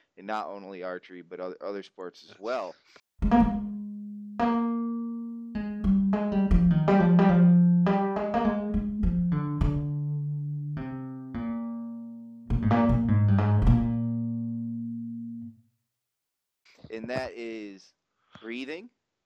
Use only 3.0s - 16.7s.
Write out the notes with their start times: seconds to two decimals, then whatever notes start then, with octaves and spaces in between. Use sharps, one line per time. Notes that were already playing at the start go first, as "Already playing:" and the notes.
3.22 G#3
3.31 A#3
3.40 G#3
4.39 A#3
5.55 G#3
5.84 G3
6.13 G#3
6.32 G3
6.51 F3
6.70 D#3
6.88 G3
7.00 F3
7.19 G3
7.29 F3
7.86 G3
8.16 G#3
8.34 A#3
8.44 G#3
8.74 G#3
9.03 F3
9.32 D3
9.61 D3
10.77 C3
11.34 A#2
12.50 A#2
12.62 G#2
12.71 A#2
12.89 A#2
13.08 G#2
13.28 G2
13.38 G#2
13.62 G#2
13.67 A#2